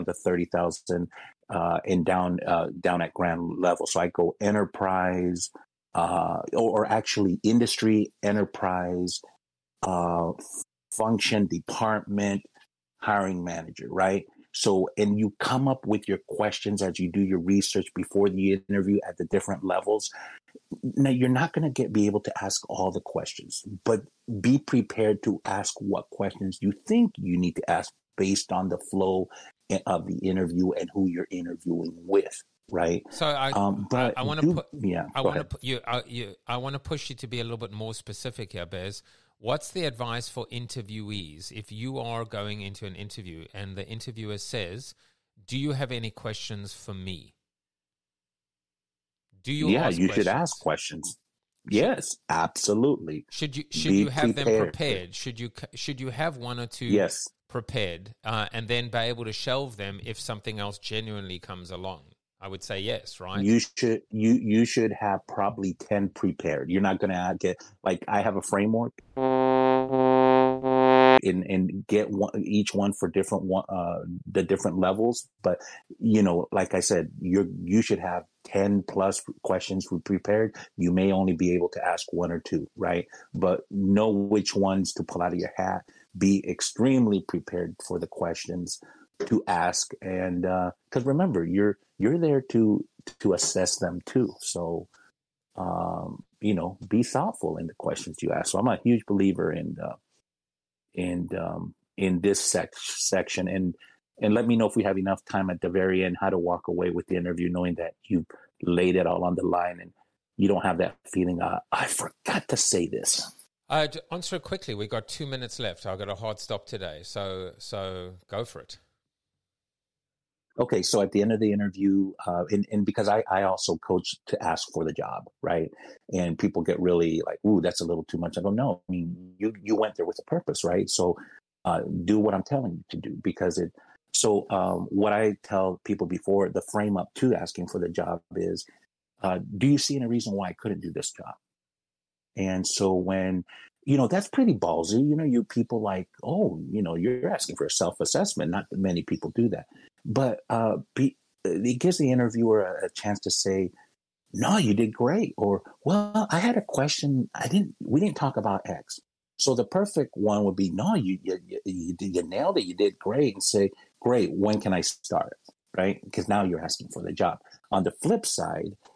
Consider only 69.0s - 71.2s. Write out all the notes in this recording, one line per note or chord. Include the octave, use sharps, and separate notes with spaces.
C3
C3
C3